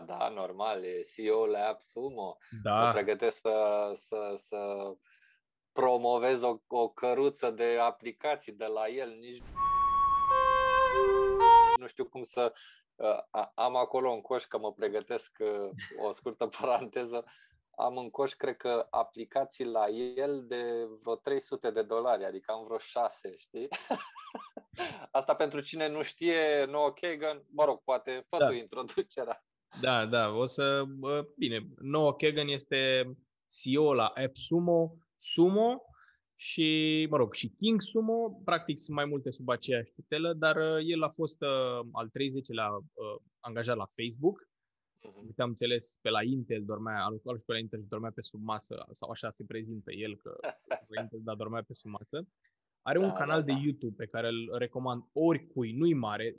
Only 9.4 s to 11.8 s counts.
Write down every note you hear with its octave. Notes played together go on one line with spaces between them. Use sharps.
C#6
C5
G4
A#4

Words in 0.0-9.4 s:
da, normal, e CEO la AppSumo. Da. Mă pregătesc să, să, să promovez o, o căruță de aplicații de la el. Nici